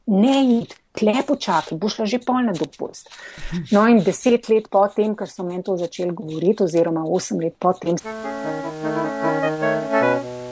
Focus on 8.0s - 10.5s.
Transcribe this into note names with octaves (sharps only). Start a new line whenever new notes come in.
A3 A4
C#4 G#4
D#3 D#4
D#3 E4
A3 D#4
E4
C#4 D#4
D#3 E4
D#3 D#5
A3 C#5
C#4
A4
B2 B4
B2